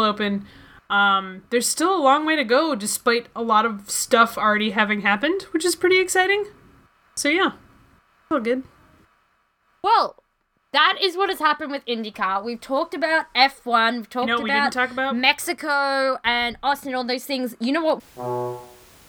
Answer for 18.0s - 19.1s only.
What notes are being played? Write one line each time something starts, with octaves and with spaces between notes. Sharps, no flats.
B2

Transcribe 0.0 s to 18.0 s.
open. Um, there's still a long way to go, despite a lot of stuff already having happened, which is pretty exciting. So yeah, all good. Well, that is what has happened with IndyCar. We've talked about F1, we've talked You know we about didn't talk about? Mexico and Austin, all those things. You know what